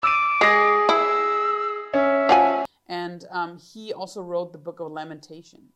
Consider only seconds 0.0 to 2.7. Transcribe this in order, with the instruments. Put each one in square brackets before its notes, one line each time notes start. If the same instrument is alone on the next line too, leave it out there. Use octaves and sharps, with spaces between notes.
[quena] D6 [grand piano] E6 D#7
[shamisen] G#3 [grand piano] G#4 A#6
[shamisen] E4 [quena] E6
[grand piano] C#4 [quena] E5
[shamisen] F3 F#5 G#5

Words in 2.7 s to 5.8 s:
And um, he also wrote the book of Lamentation.